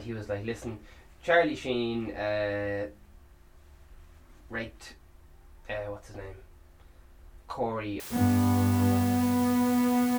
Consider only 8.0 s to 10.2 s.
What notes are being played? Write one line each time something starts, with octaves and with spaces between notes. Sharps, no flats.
G2 B3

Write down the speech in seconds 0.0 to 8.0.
he was like, "Listen, Charlie Sheen uh, raped, uh, what's his name, Corey